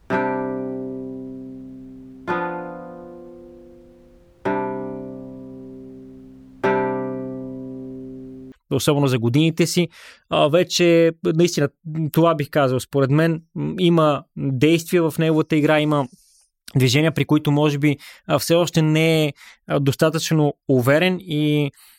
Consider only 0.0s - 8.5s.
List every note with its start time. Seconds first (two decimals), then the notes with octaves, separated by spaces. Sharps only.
0.10 C3 G3 D4 G4
2.28 F3 B3 D4 F4
4.45 C3 G3 D4
6.64 C3 G3 D4 G4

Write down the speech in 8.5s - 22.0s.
особено за годините си. А, вече, наистина, това бих казал, според мен има действия в неговата игра, има движения, при които може би все още не е достатъчно уверен и